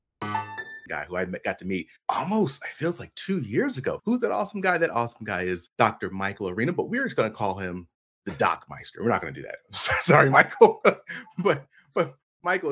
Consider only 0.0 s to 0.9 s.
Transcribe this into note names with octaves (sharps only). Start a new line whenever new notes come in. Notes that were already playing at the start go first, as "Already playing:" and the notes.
G#2
A5
A6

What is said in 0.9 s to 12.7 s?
guy who I got to meet almost. It feels like two years ago. Who's that awesome guy? That awesome guy is Dr. Michael Arena, but we're just going to call him the Doc Meister. We're not going to do that. Sorry, Michael, but Michael